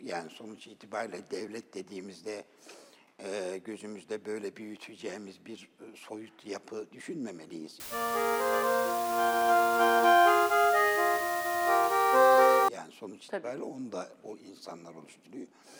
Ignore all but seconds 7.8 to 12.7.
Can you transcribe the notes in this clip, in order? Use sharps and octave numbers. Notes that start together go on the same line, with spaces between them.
A#3 D5
G#4 A#4
A#3 C5
D5
A#3 C5
F4
A#3
G5
F4
F5
A#3
F4 G5
F4 G5
G#4 F5
G#4 F5
G#4 D#5
F4
F4
F4
G4 A#4
G4 A#4
C4 C5
G4 A#4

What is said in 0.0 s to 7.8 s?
Yani sonuç itibariyle devlet dediğimizde e, gözümüzde böyle büyüteceğimiz bir e, soyut yapı düşünmemeliyiz.